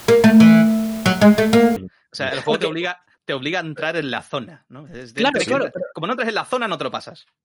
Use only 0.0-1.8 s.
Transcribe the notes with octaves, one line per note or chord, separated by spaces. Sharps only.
A#3
A3
E3
F#3
G#3
A3
A#3